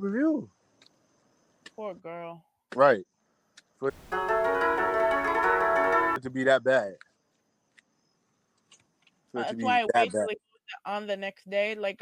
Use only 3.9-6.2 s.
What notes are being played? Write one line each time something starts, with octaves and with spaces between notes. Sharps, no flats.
F#3 G#4
A3 A4
C#4 A#4
B4
E4 A#4
F#3 A4
A3
A4
C#4
E4 G#4
A4
F#3 A#4
A3
C#4 A4
A#4
E4 A4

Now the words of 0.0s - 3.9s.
per view, Poor girl. right? For